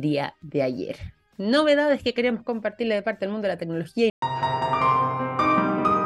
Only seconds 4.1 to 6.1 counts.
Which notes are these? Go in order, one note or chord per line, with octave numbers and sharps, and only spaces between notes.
C3 A#5
C3 A#5
C3 A#5
D6
C3 C6
C4
C4
D#4 D6
G3
G3
D#6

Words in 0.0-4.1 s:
día de ayer novedades que queremos compartirle de parte del mundo de la tecnología y